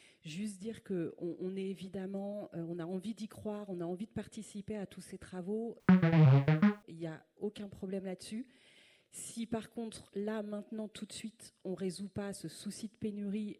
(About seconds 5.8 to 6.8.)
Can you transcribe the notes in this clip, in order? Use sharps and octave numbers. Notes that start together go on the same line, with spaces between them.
F#3
E3
E3
D#3
C3
C#3
D#3
G#3